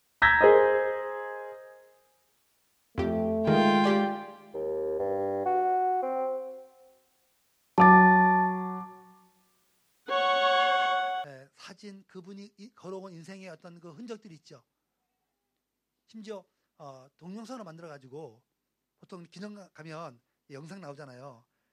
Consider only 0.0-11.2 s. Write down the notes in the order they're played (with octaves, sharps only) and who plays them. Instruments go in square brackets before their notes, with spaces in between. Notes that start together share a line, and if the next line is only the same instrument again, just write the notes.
[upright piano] A#5 E6 G6 G#6 A#6 B6
G#4 A#4 C5 D#5
[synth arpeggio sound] F2 G4 [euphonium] A3
[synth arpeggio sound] D#3 [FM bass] G#3 [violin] F4 G5
[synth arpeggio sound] G4 D5 G#5
[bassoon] D#2
G2
F#4
C4
[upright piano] F#3 D6 [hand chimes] A5 A6
[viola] C#5 C#6 [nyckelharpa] F#5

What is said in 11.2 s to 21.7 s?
사진, 그분이 걸어온 인생의 어떤 그 흔적들이 있죠. 심지어 어, 동영상을 만들어 가지고 보통 기념관 가면 영상 나오잖아요.